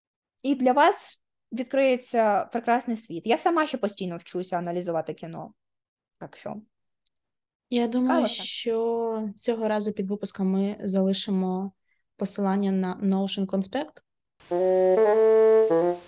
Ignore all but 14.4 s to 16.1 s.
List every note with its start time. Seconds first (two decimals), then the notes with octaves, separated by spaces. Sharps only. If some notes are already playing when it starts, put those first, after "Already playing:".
14.51 F3
14.59 F#3
14.97 A3
15.05 G#3
15.13 A3
15.70 E3
15.81 F3